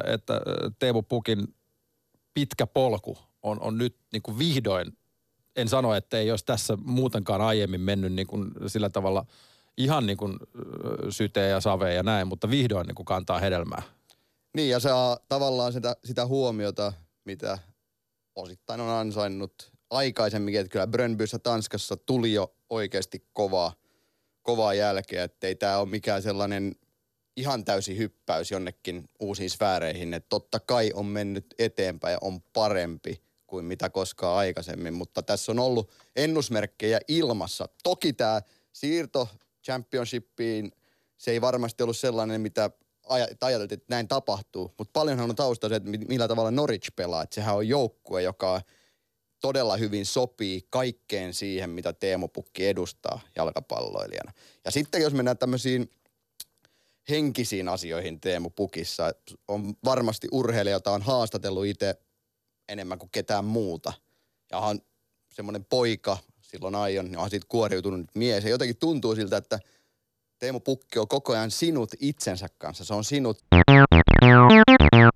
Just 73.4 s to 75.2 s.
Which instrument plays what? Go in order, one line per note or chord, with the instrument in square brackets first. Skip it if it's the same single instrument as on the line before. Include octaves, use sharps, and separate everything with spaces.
[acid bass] F2
C#3
E2
D#1
B2
A3
C4
D2
A#2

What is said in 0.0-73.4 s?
että Teemu Pukin pitkä polku on, on nyt niin kuin vihdoin, en sano, että ei olisi tässä muutenkaan aiemmin mennyt niin kuin sillä tavalla ihan niin kuin syteen ja saveen ja näin, mutta vihdoin niin kuin kantaa hedelmää. Niin ja saa tavallaan sitä, sitä huomiota, mitä osittain on ansainnut aikaisemminkin, että kyllä Brönbyssä Tanskassa tuli jo oikeasti kovaa, kovaa jälkeä, että ei tämä ole mikään sellainen ihan täysi hyppäys jonnekin uusiin sfääreihin, että totta kai on mennyt eteenpäin ja on parempi kuin mitä koskaan aikaisemmin, mutta tässä on ollut ennusmerkkejä ilmassa. Toki tämä siirto championshipiin, se ei varmasti ollut sellainen, mitä ajateltiin, että näin tapahtuu, mutta paljonhan on tausta se, että millä tavalla Norwich pelaa, että sehän on joukkue, joka todella hyvin sopii kaikkeen siihen, mitä Teemu Pukki edustaa jalkapalloilijana. Ja sitten jos mennään tämmöisiin henkisiin asioihin Teemu Pukissa, on varmasti urheilija, jota on haastatellut itse enemmän kuin ketään muuta. Ja on semmoinen poika silloin aion, ja on siitä kuoriutunut mies. Ja jotenkin tuntuu siltä, että Teemu Pukki on koko ajan sinut itsensä kanssa. Se on sinut